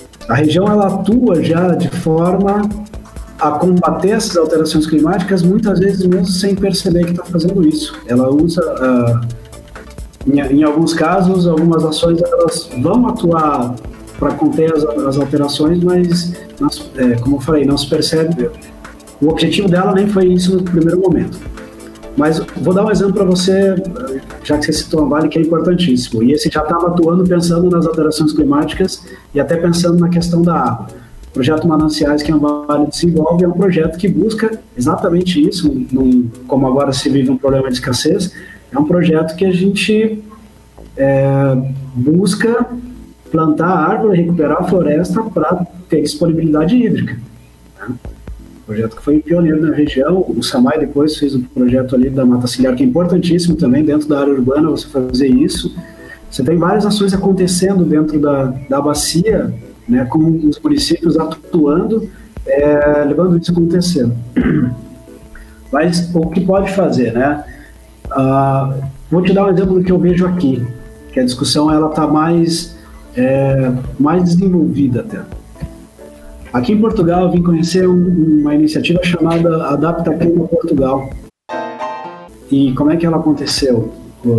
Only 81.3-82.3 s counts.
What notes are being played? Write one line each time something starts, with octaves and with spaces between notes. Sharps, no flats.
A#3 B3 E4 C5 D#5 A5
D#5 G5 A5 A#5 C6
F3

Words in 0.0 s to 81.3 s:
A região ela atua já de forma a combater essas alterações climáticas, muitas vezes mesmo sem perceber que está fazendo isso. Ela usa, ah, em, em, alguns casos, algumas ações elas vão atuar para conter as, as, alterações, mas, é, como eu falei, não se percebe o objetivo dela nem foi isso no primeiro momento. Mas vou dar um exemplo para você, já que você citou a Vale, que é importantíssimo. E esse já estava atuando pensando nas alterações climáticas e até pensando na questão da água. O projeto Mananciais, que a Vale desenvolve, é um projeto que busca exatamente isso, num, como agora se vive um problema de escassez, é um projeto que a gente é, busca plantar árvore, recuperar a floresta para ter disponibilidade hídrica. Né? projeto que foi pioneiro na região. O SAMAI depois fez o projeto ali da Mata Ciliar, que é importantíssimo também dentro da área urbana você fazer isso. Você tem várias ações acontecendo dentro da, da bacia, né, com os municípios atuando, é, levando isso acontecendo. Mas o que pode fazer, né? Ah, vou te dar um exemplo do que eu vejo aqui, que a discussão ela está mais, é, mais desenvolvida até. Aqui em Portugal eu vim conhecer um, uma iniciativa chamada Adapta Clima Portugal.